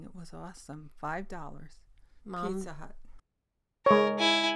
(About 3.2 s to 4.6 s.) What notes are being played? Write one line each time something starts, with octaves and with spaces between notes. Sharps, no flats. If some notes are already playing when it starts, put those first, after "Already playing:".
G#3 A#4 C#5
E4 G#5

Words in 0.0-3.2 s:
It was awesome. Five dollars. Mom, Pizza Hut.